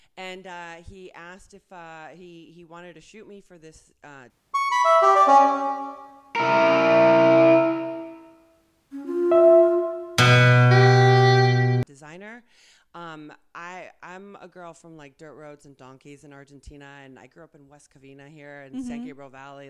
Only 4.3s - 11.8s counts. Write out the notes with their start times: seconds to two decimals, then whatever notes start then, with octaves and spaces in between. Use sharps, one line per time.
4.54 C#6
4.71 B5
4.85 E5
5.02 G4
5.15 D5
5.27 C#4
6.36 E4 A#4
8.92 C#4
9.06 F4
9.31 E5
10.18 B2
10.71 G4